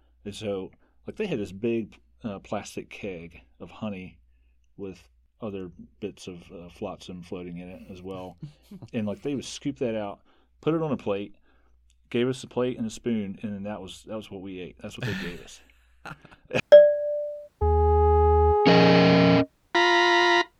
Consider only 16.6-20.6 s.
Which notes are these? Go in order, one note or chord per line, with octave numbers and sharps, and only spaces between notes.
D5
D#2 G#4
F3 C#4 A#4 D#5
F4 A#5 B5